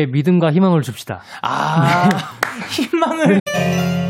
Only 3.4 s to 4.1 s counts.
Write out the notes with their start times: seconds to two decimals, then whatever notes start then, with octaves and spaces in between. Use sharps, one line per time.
3.47 D5
3.54 F#2 C#3 F3 D#5
3.72 E5
3.78 F5